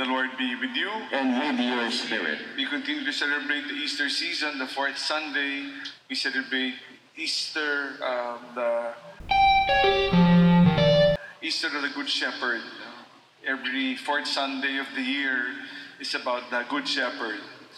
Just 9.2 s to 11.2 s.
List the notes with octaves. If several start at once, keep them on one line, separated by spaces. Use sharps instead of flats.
G5
C#5
G4
F3
D#3
D5